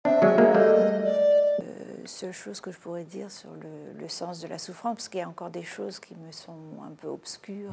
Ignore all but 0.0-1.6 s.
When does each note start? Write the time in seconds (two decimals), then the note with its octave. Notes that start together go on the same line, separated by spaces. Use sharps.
0.05 C4 D4 E5
0.22 F#3 G#3
0.38 G#3 A#3
0.51 E5
0.55 G3 A3 D#5
1.04 D5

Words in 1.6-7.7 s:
seule chose que je pourrais dire sur le, sens de la souffrance, parce qu'il y a encore des choses qui me sont un peu obscures.